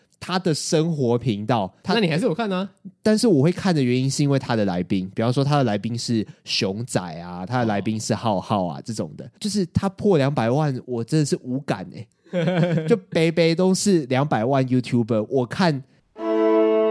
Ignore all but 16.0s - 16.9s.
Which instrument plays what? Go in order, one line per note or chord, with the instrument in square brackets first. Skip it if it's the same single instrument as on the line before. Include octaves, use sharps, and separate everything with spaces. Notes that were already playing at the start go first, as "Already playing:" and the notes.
[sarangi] A3 [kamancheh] E4